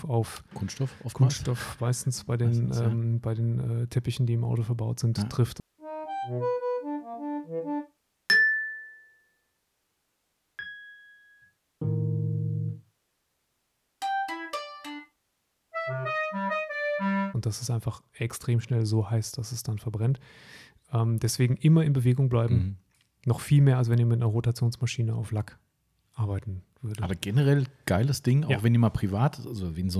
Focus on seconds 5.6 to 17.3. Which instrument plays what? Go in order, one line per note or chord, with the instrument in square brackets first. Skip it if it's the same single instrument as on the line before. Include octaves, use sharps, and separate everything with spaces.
[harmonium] D#4
G5
B2
B4
B4
D4
A#3
D4
E3
D4
[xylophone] A6
[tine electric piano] G#6
A2 D#3
[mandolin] G5
E4
D5
D4
[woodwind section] E5
C3
D#5
G3
D#5
D5
G3